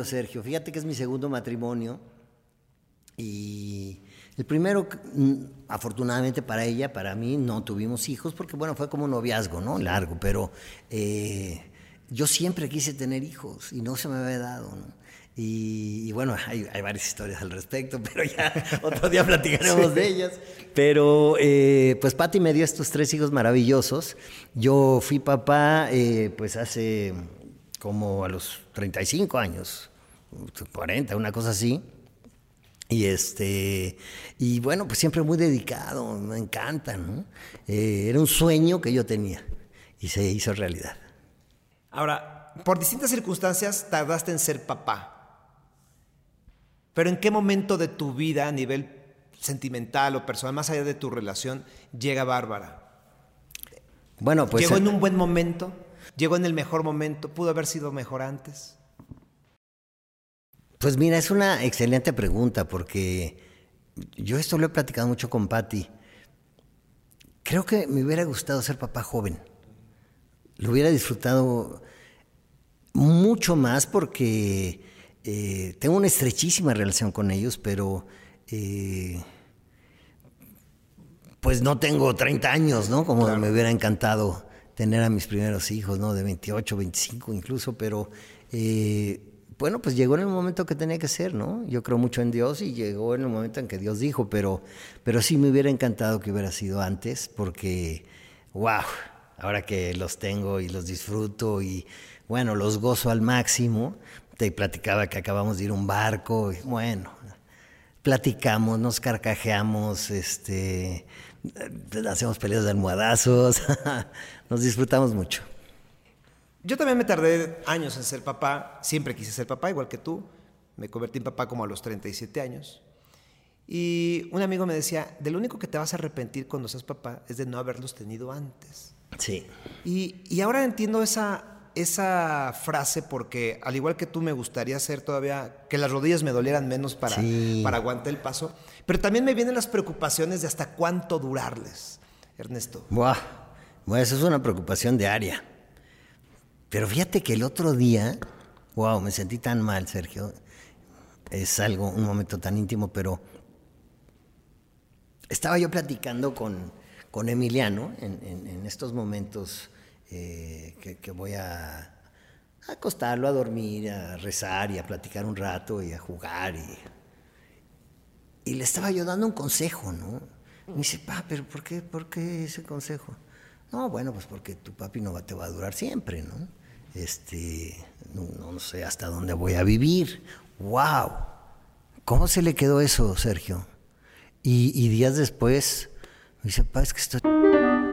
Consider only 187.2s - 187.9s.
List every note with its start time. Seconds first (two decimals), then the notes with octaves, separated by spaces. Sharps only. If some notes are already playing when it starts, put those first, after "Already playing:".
187.24 D#4
187.43 G4
187.53 D4
187.62 B3